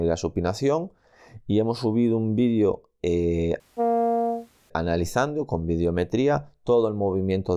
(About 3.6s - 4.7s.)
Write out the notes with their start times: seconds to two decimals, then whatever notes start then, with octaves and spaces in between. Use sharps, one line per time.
3.78 A#3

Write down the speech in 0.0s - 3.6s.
y la supinación y hemos subido un vídeo eh,